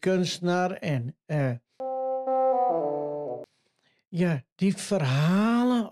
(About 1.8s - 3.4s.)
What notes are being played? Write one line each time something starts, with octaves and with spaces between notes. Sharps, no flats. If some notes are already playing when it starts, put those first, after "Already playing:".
Already playing: C4
C4
B3
E3
D3
B2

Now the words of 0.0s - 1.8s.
kunstenaar. En